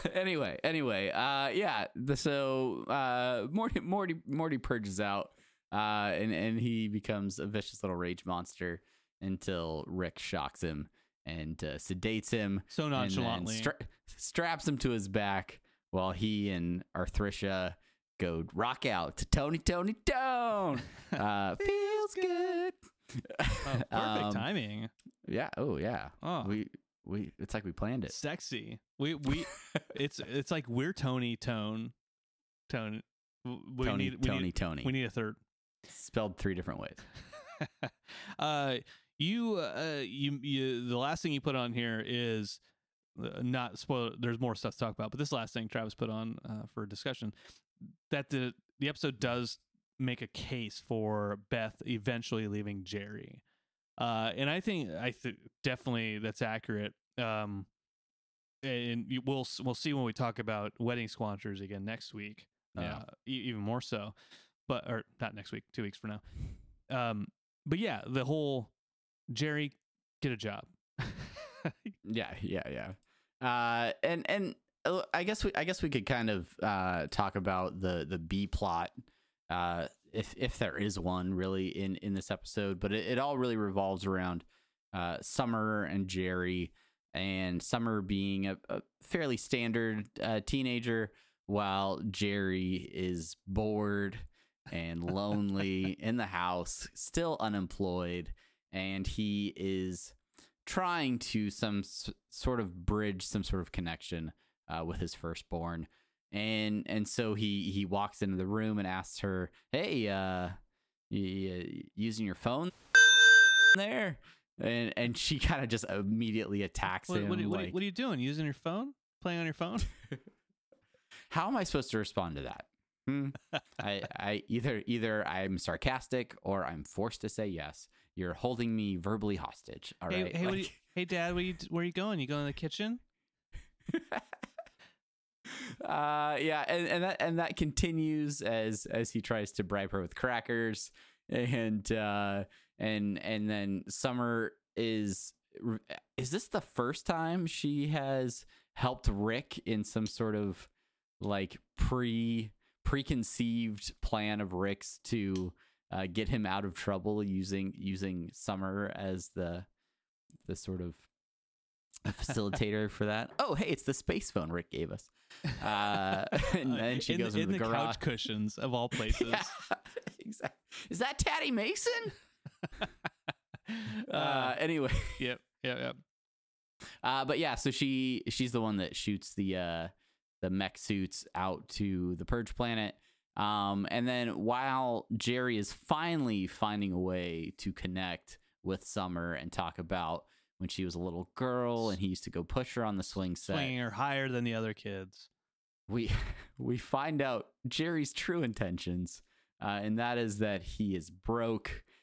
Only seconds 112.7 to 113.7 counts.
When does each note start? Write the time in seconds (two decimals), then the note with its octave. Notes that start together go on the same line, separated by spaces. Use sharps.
112.95 G6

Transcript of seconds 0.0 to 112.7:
anyway, anyway, uh, yeah. The, so uh, Morty, Morty, Morty purges out, uh, and and he becomes a vicious little rage monster until Rick shocks him and uh, sedates him so nonchalantly. stra- straps him to his back while he and Arthricia go rock out to Tony, Tony, Tone. Uh, feels good. oh, perfect Um, timing. Yeah. Oh, yeah. Oh, We we it's like we planned it. sexy. We we it's it's like we're Tony Tone Tone. We Tony, need, we Tony, need, Tony. We need a third. Spelled three different ways. uh, you uh, you you the last thing you put on here is not spoil. There's more stuff to talk about, but this last thing Travis put on uh, for discussion that the the episode does make a case for Beth eventually leaving Jerry. Uh, and I think I th- definitely that's accurate. Um, and we'll we'll see when we talk about wedding squanchers again next week. Yeah. Uh, e- even more so, but or not next week, two weeks from now. Um, but yeah, the whole Jerry get a job. Yeah, yeah, yeah. Uh, and and uh, I guess we I guess we could kind of uh, talk about the the B plot, uh, if if there is one really in in this episode. But it, it all really revolves around uh, Summer and Jerry, and Summer being a, a fairly standard uh, teenager, while Jerry is bored and lonely in the house, still unemployed, and he is trying to some s- sort of bridge some sort of connection uh, with his firstborn and and so he he walks into the room and asks her hey uh you, you using your phone